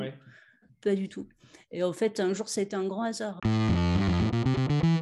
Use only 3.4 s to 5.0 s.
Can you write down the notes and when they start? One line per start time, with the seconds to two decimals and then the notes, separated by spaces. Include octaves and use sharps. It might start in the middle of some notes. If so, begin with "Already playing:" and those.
3.45 A2
3.69 F2
3.95 G2
4.07 F2
4.20 A2
4.32 A#2
4.46 C3
4.57 C3
4.70 D3
4.83 E3